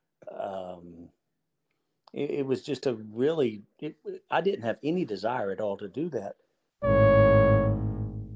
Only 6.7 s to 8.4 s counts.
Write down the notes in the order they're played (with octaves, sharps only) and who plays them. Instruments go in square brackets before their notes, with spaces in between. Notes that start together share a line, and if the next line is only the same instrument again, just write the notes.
[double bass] G#1 A2 [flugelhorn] C#5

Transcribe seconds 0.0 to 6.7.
um, it, it was just a really. It, I didn't have any desire at all to do that,